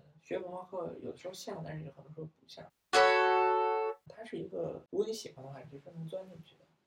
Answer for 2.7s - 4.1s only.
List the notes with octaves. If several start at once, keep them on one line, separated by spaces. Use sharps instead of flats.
F#4 A4 C#5 B5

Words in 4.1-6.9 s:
它是一个，如果你喜欢的话，你就是能钻进去的。